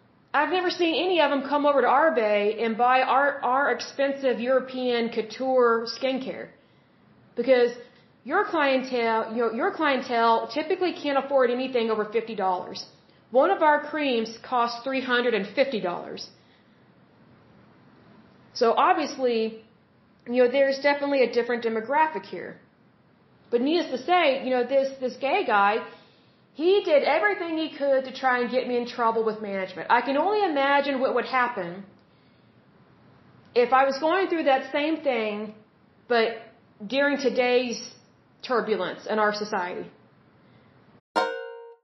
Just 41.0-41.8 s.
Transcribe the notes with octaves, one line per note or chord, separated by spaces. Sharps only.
A#4 C5 F#5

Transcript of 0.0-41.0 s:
I've never seen any of them come over to our bay and buy our, our expensive European couture skincare. Because your clientele, you know, your clientele typically can't afford anything over $50. One of our creams costs $350. So obviously, you know, there's definitely a different demographic here. But needless to say, you know, this, this gay guy, he did everything he could to try and get me in trouble with management. I can only imagine what would happen if I was going through that same thing, but during today's turbulence in our society.